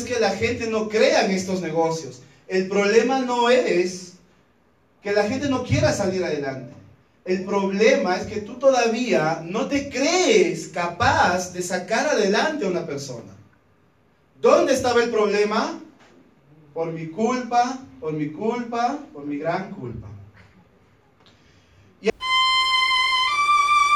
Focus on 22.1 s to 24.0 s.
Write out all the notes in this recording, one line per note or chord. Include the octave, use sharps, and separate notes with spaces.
C6
D6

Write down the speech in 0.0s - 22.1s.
que la gente no crea en estos negocios. El problema no es que la gente no quiera salir adelante. El problema es que tú todavía no te crees capaz de sacar adelante a una persona. ¿Dónde estaba el problema? Por mi culpa, por mi culpa, por mi gran culpa. Y